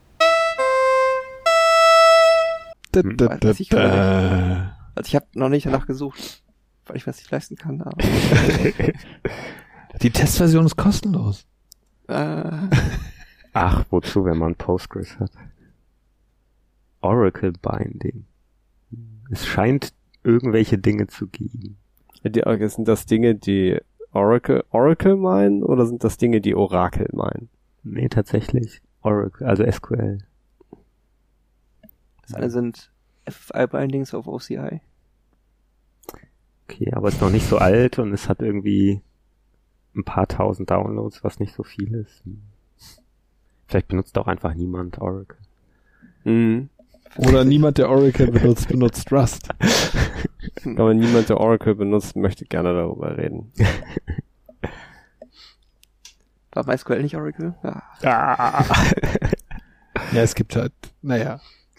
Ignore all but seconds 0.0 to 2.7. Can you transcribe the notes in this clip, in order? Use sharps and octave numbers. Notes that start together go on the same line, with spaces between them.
E5
C5
E5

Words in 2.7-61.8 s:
da, Hm. da, Weiß da, ich da. Also ich habe noch nicht danach gesucht, weil ich mir das nicht leisten kann. Aber, Die Testversion ist kostenlos. äh, Ach, wozu, wenn man Postgres hat? Oracle Binding. Es scheint irgendwelche Dinge zu geben. Die, sind das Dinge, die Oracle, Oracle meinen oder sind das Dinge, die Oracle meinen? Nee, tatsächlich. Oracle, also SQL. Das eine sind FFI-Bindings auf OCI. Okay, aber ist noch nicht so alt und es hat irgendwie ein paar tausend Downloads, was nicht so viel ist. Vielleicht benutzt auch einfach niemand Oracle. Mhm. Oder niemand, der Oracle benutzt, benutzt Rust. Aber niemand, der Oracle benutzt, möchte gerne darüber reden. War MySQL nicht Oracle? Ja. Ah. Ja, es gibt halt, naja,